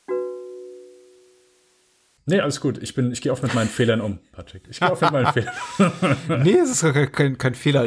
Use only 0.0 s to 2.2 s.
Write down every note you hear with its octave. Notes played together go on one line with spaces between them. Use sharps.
D4 F#4 B4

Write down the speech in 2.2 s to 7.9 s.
Nee, alles gut. Ich bin, ich gehe auch mit meinen Fehlern um, Patrick. Ich gehe auch mit meinen Fehlern. Nee, es ist gar kein, kein, kein Fehler.